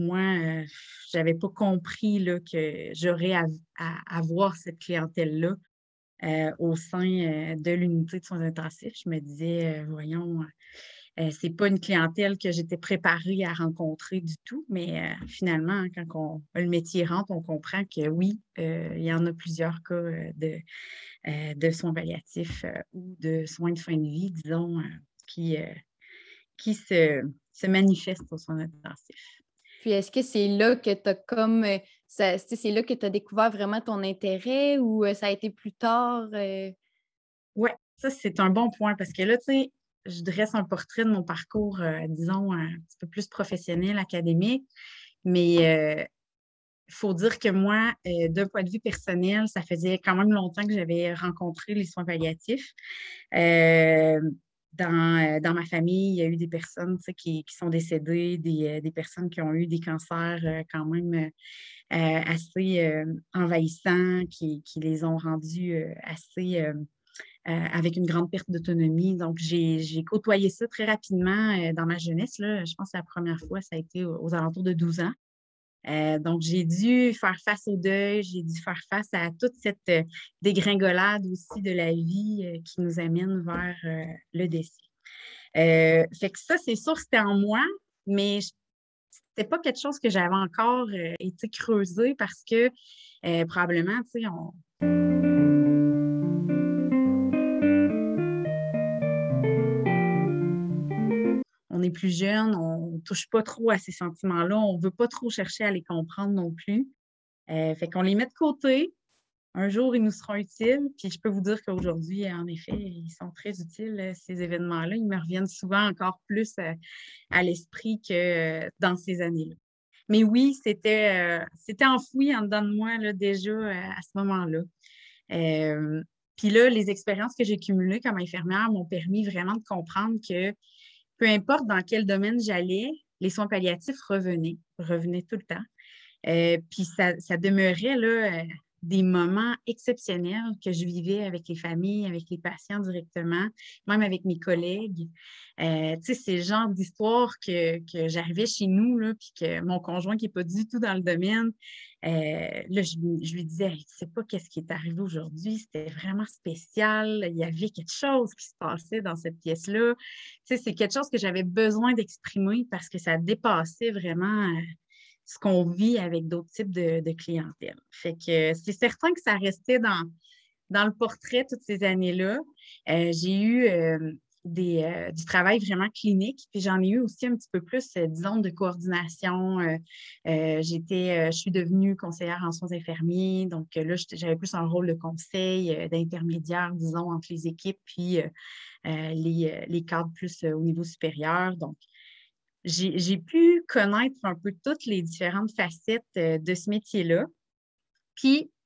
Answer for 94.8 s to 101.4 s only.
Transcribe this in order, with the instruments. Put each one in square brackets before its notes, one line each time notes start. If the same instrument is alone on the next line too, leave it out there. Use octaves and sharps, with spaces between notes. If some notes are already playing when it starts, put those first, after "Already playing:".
[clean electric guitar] F2 D4
C4
D4
D3
D3
D3
F3
C4 D4
C4
C4
G2
C4 D#4
G2 D4
A3 D#4
D#3 F4
D#3 D#5
A#3 D#5
D#3 D5
C3
A4
A#3
F3 G4
D3
F4
F3
D3
G4
A3
A#4
C4 F4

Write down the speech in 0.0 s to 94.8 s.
moi, je n'avais pas compris là, que j'aurais à, avoir cette clientèle-là au sein de l'unité de soins intensifs. Je me disais, voyons, euh, c'est pas une clientèle que j'étais préparée à rencontrer du tout, mais euh, finalement, quand le métier rentre, on comprend que oui, euh, il y en a plusieurs cas de, de soins palliatifs ou de soins de fin de vie, disons, qui, qui se, se manifestent aux soins intensifs. Puis est-ce que c'est là que tu as comme c'est là que tu as découvert vraiment ton intérêt ou ça a été plus tard? Oui, ça c'est un bon point parce que là, tu sais, je dresse un portrait de mon parcours, euh, disons, un petit peu plus professionnel, académique. Mais il euh, faut dire que moi, euh, d'un point de vue personnel, ça faisait quand même longtemps que j'avais rencontré les soins palliatifs. Dans, ma famille, il y a eu des personnes qui, sont décédées, des, personnes qui ont eu des cancers quand même assez envahissants, qui, qui, les ont rendus assez avec une grande perte d'autonomie. Donc, j'ai côtoyé ça très rapidement euh, dans ma jeunesse. Là. Je pense que la première fois, ça a été aux, alentours de 12 ans. Euh, donc, j'ai dû faire face au deuil, j'ai dû faire face à toute cette euh, dégringolade aussi de la vie euh, qui nous amène vers le décès. fait que ça, c'est sûr, c'était en moi, mais c'était pas quelque chose que j'avais encore été creusé parce que probablement, tu sais, on,